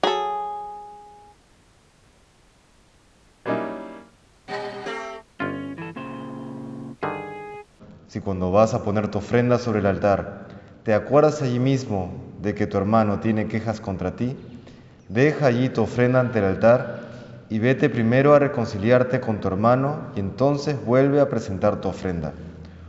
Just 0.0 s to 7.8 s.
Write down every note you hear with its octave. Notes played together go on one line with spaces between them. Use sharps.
F#3 G#4 A4
F#3 G3 A#3 C#4 D#4 E4
A#2 G3
A3 C4 G4
G1 C#4 F4
E3 A4
A#2 C#3 C5
G2 D3 D#3 G#4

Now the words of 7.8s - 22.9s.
si cuando vas a poner tu ofrenda sobre el altar, te acuerdas allí mismo de que tu hermano tiene quejas contra ti, deja allí tu ofrenda ante el altar y vete primero a reconciliarte con tu hermano y entonces vuelve a presentar tu ofrenda.